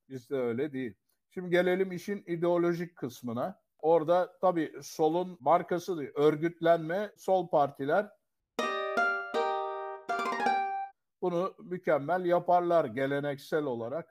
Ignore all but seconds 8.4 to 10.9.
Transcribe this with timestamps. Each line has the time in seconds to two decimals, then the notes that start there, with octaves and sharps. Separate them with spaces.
8.59 G4 D5 D#5
8.97 F5
9.34 G4 A#4 D#5 G5
10.09 G4 D5 F5
10.19 D6
10.25 C6
10.32 A#5
10.40 G#5
10.46 G5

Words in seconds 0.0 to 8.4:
Bizde öyle değil. Şimdi gelelim işin ideolojik kısmına. Orada tabii solun markası örgütlenme, sol partiler